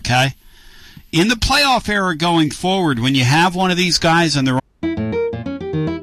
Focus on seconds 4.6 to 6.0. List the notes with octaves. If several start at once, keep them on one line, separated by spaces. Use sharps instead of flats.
E4
A2
A#4
A#2
C#4
G4
D#3
E4